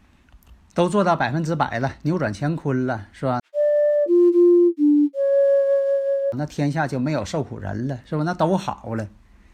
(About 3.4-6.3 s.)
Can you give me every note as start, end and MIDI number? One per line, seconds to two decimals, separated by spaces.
3.54 4.04 74
4.07 4.29 65
4.33 4.67 65
4.78 5.04 62
5.15 6.29 73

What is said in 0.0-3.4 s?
都做到百分之百了，扭转乾坤了，是吧？